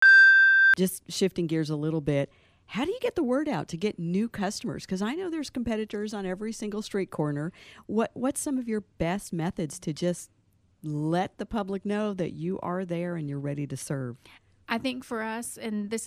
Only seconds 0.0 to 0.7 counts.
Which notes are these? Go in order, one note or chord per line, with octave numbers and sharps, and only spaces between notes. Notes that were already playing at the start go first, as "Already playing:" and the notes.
G6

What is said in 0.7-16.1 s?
just shifting gears a little bit. How do you get the word out to get new customers? Because I know there's competitors on every single street corner. What What's some of your best methods to just let the public know that you are there and you're ready to serve? I think for us, and this